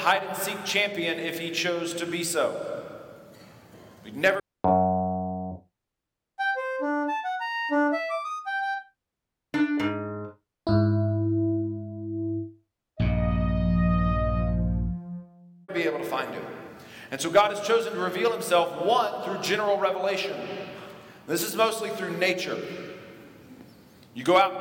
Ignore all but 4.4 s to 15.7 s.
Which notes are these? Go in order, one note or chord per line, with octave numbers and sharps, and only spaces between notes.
F#2
G5
C5
D4
A5
F#5
A#5
D4
E5
D6
D#6
G5
G5
D4
G#2
G#2 E4
A#1 G2 A#2 D#5
F3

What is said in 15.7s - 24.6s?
be able to find him. And so God has chosen to reveal himself, one, through general revelation. This is mostly through nature. You go out